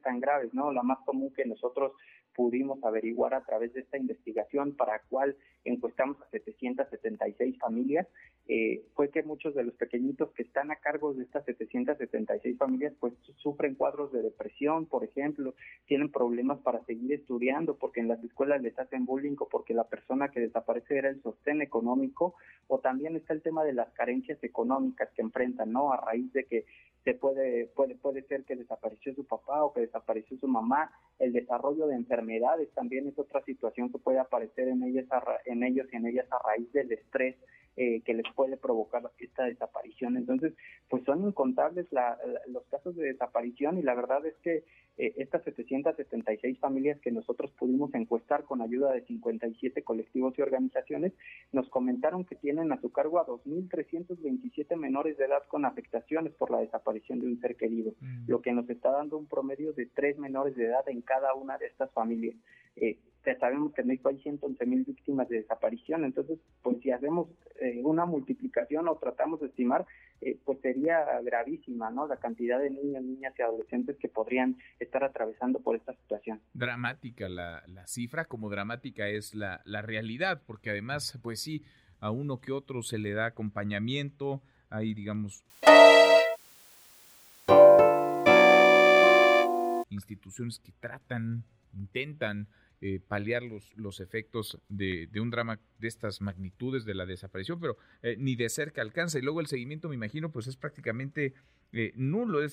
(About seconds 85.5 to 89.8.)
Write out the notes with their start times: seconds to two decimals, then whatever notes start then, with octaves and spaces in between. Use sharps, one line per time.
85.67 F#3 D4 A#4 C5 D#5 E5
87.48 D3 G3 F4 B4 G5
87.79 A4
88.26 F#3 B3 D4 E4 D5 E5 F5
89.03 F4